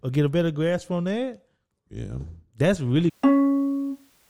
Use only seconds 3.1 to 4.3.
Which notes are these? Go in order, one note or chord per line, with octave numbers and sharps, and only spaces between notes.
C#4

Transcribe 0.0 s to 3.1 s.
or get a better grasp on that, Yeah. that's really